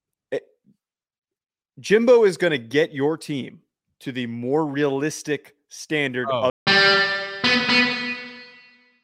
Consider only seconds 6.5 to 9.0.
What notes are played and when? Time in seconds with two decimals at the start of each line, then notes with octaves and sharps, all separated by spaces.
6.67 G3
7.44 B3
7.69 B3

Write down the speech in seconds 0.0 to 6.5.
It, Jimbo is going to get your team to the more realistic standard oh.